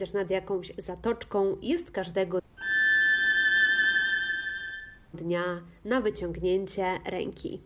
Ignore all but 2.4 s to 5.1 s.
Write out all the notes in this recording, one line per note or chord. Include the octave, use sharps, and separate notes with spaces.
G6 A6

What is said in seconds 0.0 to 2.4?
też nad jakąś zatoczką jest każdego